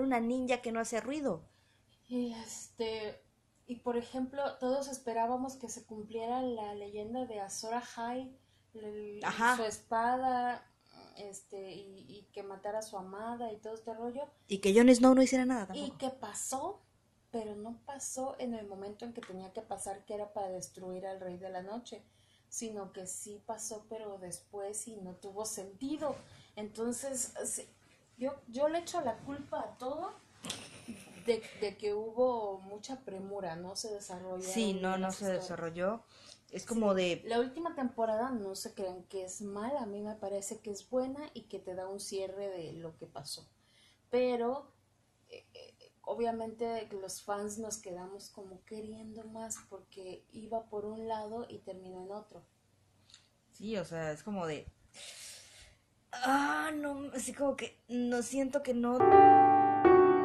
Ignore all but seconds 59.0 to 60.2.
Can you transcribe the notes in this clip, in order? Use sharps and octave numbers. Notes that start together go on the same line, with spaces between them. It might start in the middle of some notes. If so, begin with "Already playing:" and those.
Already playing: A2 F#4 G4 A4
G4
F#4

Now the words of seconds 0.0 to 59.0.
una ninja que no hace ruido. Y este, y por ejemplo, todos esperábamos que se cumpliera la leyenda de Azor Ahai, el- Ajá. su espada, este, y, y que matara a su amada y todo este rollo. Y que Jon Snow no hiciera nada Y que pasó, pero no pasó en el momento en que tenía que pasar, que era para destruir al rey de la noche, sino que sí pasó, pero después y no tuvo sentido. Entonces, yo, yo le echo la culpa a todo de, de que hubo mucha premura, no se desarrolló. Sí, no, no se desarrolló. Es como de, La última temporada no se crean que es mala, a mí me parece que es buena y que te da un cierre de lo que pasó. Pero eh, eh, obviamente los fans nos quedamos como queriendo más porque iba por un lado y terminó en otro. sí, o sea, es como de, ah, no, así como que, no siento que no,